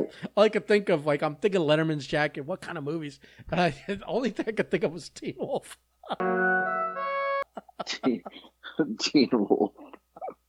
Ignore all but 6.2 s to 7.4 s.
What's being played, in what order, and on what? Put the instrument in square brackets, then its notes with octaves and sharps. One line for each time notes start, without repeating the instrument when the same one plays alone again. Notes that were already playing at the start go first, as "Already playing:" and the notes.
Already playing: [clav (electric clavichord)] F#3 A#3
[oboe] F#5
E5
C#5